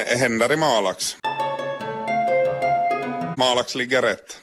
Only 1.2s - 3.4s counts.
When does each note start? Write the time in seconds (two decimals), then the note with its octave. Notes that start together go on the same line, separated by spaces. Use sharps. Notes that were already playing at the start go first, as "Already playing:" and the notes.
1.24 A5
1.40 C#5
1.59 C#5
1.81 A3
2.08 F5
2.28 C5
2.45 D2
2.62 F5
2.91 G#4
3.02 B3
3.21 E3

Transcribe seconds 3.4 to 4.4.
Malax ligger rätt.